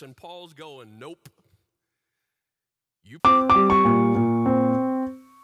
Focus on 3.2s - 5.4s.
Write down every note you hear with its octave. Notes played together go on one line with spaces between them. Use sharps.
C4 D6
D6
G3
C#6
A#2
A#2
C4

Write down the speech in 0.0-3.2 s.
and Paul's going, Nope. You